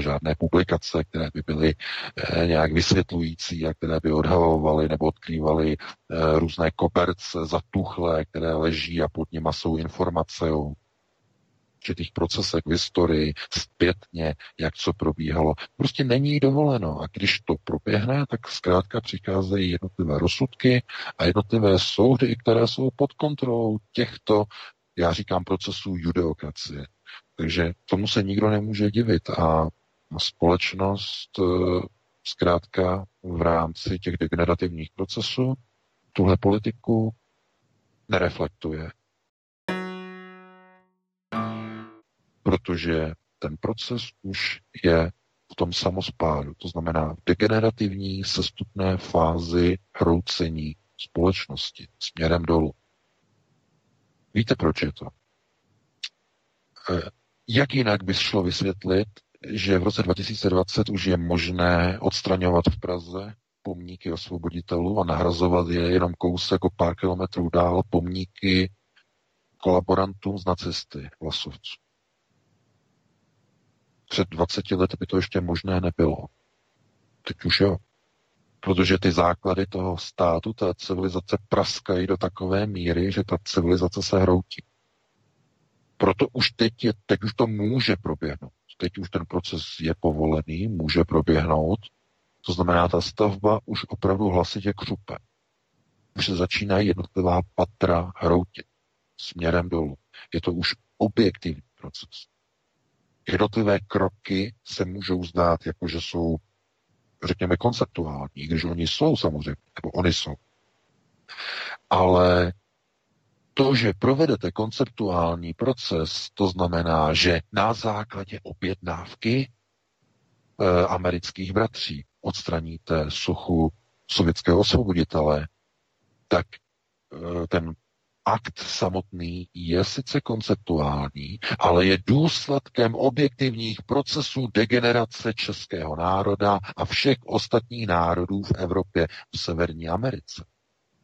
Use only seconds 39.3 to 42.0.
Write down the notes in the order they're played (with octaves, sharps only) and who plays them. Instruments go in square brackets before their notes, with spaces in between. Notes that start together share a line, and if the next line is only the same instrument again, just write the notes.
[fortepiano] F#3
[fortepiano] G#1 D6 [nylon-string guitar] A2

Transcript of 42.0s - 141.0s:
protože ten proces už je v tom samospádu, to znamená v degenerativní sestupné fázi hroucení společnosti směrem dolů. Víte, proč je to? Eh, jak jinak by šlo vysvětlit, že v roce 2020 už je možné odstraňovat v Praze pomníky osvoboditelů a nahrazovat je jenom kousek o pár kilometrů dál pomníky kolaborantům z nacisty, vlasovců. Před 20 lety by to ještě možné nebylo. Teď už jo. Protože ty základy toho státu, té civilizace praskají do takové míry, že ta civilizace se hroutí. Proto už teď, je, teď už to může proběhnout. Teď už ten proces je povolený, může proběhnout. To znamená, ta stavba už opravdu hlasitě křupe. Už se začínají jednotlivá patra hroutit směrem dolů. Je to už objektivní proces. Jednotlivé kroky se můžou zdát, jako že jsou, řekněme, konceptuální, když oni jsou samozřejmě, nebo oni jsou. Ale to, že provedete konceptuální proces, to znamená, že na základě objednávky e, amerických bratří odstraníte sochu sovětského osvoboditele, tak e, ten akt samotný je sice konceptuální, ale je důsledkem objektivních procesů degenerace českého národa a všech ostatních národů v Evropě, v Severní Americe.